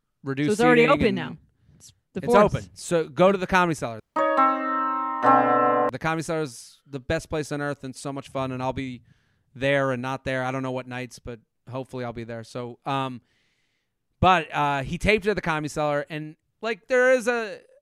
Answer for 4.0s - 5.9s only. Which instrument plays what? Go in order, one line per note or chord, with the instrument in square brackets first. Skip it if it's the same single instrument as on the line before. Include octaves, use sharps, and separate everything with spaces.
[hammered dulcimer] D#4 C#5
C4
B2 D3 C4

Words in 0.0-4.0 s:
reduced. So it's already open now. It's, the It's fourth. open. So go to the Comedy Cellar.